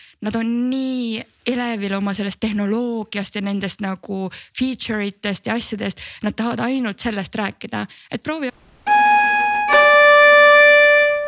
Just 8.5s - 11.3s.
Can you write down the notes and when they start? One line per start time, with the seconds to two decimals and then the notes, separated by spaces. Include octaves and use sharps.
8.88 G#5
9.69 D5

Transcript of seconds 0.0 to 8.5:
nad on nii elevil oma sellest tehnoloogiast ja nendest nagu feature itest ja asjadest. Nad tahavad ainult sellest rääkida, et proovi